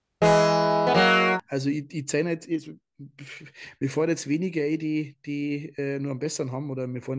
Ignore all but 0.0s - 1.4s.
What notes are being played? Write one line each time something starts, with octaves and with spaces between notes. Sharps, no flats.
E3 G#3
B3
F#3 A#3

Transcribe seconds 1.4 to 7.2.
Also ich, ich zeige jetzt, wir fahren jetzt weniger, eh, die, die äh, nur am besseren haben oder wir fahren